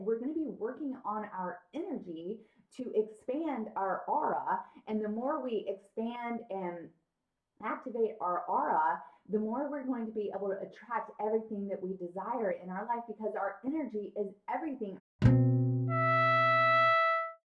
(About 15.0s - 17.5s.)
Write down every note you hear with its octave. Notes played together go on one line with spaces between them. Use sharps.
B2 C4
E5